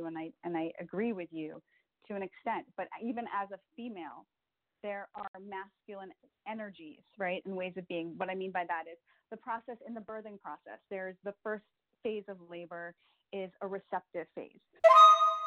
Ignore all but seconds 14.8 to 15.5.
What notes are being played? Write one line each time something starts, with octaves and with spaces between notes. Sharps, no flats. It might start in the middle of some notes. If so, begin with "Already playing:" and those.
E5
C6
D#6